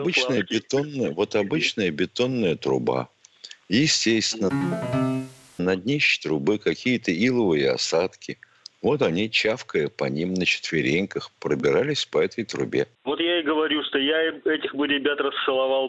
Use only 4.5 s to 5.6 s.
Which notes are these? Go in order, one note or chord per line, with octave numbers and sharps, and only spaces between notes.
C#3
F3
A3
B2
C3